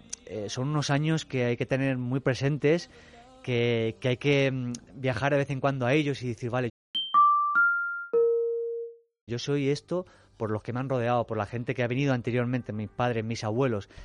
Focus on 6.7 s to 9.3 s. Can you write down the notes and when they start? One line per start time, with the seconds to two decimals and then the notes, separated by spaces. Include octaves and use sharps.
6.95 G7
7.14 D6
7.55 F6
8.13 A#4